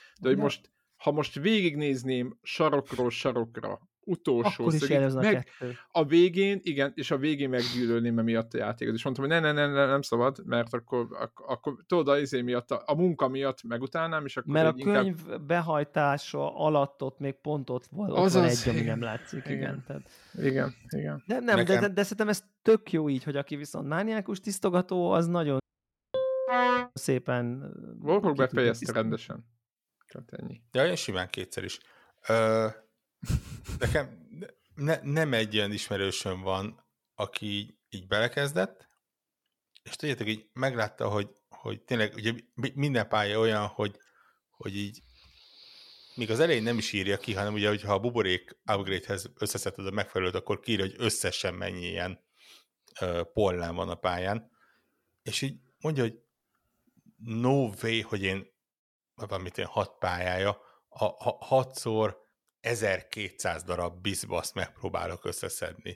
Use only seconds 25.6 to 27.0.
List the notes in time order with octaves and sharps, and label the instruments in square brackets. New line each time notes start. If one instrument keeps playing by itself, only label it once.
[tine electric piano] C5
[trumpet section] B3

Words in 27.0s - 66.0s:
szépen... Volkok befejezte rendesen. Tehát ennyi. Ja, én simán kétszer is. Ö, nekem ne, nem egy olyan ismerősöm van, aki így, így belekezdett, és tudjátok, így meglátta, hogy, hogy tényleg ugye minden pálya olyan, hogy, hogy így még az elején nem is írja ki, hanem ugye, hogyha a buborék upgrade-hez összeszedted a megfelelőt, akkor kiírja, hogy összesen mennyi ilyen uh, pollán van a pályán, és így mondja, hogy no way, hogy én valamit én hat pályája, a, a hatszor 1200 darab bizbaszt megpróbálok összeszedni.